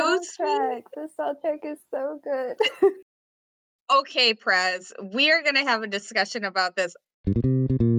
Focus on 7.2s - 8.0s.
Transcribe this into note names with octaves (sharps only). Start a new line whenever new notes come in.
G2
A#2
C3
C3
A#2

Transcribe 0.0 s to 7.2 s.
soundtrack, the soundtrack is so good. Okay, Prez, we are going to have a discussion about this